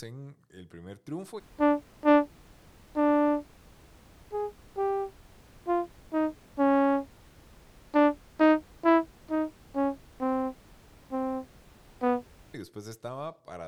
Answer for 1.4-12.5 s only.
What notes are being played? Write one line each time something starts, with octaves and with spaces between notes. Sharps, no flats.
D4
D4
D4
G#4
G4
F4
D#4
C#4
D4
D#4
E4
D#4
C#4
C4
C4
B3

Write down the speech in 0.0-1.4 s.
en el primer triunfo